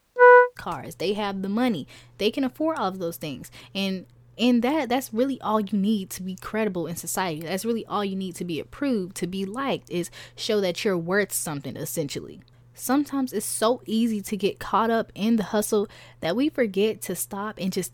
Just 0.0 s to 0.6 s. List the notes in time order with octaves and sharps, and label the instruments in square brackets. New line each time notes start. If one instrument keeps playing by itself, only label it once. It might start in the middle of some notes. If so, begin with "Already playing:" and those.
[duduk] B4